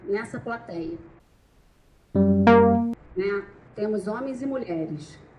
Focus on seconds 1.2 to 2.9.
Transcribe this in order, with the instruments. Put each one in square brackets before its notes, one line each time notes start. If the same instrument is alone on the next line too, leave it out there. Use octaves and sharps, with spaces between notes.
[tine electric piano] F#2 G3
[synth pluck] A#3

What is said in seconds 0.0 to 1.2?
Nessa plateia,